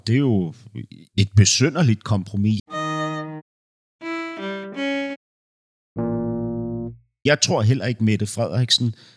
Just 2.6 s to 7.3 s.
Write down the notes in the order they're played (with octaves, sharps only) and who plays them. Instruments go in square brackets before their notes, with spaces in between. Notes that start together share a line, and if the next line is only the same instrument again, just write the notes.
[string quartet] D#3 [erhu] D#5
[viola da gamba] E4
G3
C#4
[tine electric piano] A1 A#2